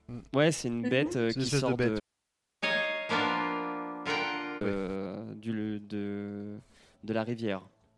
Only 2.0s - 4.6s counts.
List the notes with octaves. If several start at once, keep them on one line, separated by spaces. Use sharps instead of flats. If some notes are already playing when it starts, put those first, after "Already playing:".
D#4 C#5 D#5 F5
F3 A#3 B3 D4 F4
D3 F4 A#4 F#5 G5